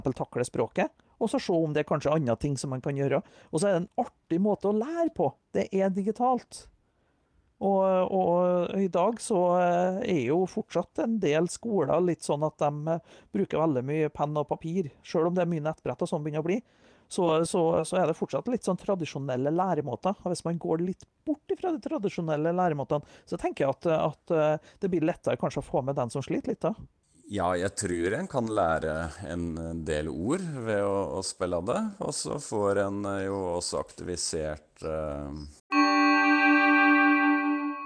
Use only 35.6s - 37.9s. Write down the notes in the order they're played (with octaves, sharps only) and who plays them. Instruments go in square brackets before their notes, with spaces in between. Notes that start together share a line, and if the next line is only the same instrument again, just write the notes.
[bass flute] D4 [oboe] G4 [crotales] C#6